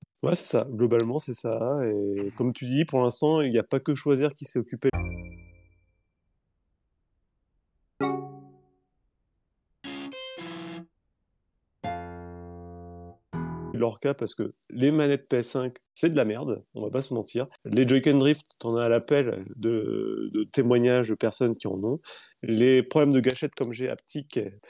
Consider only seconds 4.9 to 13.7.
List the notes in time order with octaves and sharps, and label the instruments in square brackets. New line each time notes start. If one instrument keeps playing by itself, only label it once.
[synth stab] G#1 F2 D7
C#3 G3 F#4
[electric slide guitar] C#4 F4
C5
F3 E4 F4
[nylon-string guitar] F2 F5
[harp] E1 B3 G#4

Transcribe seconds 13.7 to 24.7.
de leur cas parce que les manettes PS5, c'est de la merde. On va pas se mentir. Les Joy-Con Drift, t'en as à l'appel de, de témoignages de personnes qui en ont. Les problèmes de gâchette comme j'ai haptique,